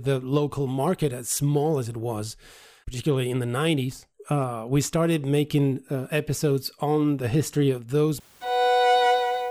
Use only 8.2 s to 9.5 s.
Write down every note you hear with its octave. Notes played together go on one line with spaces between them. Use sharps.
B4 F#5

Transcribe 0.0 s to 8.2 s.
the local market, as small as it was, particularly in the '90s uh, we started making uh, episodes on the history of those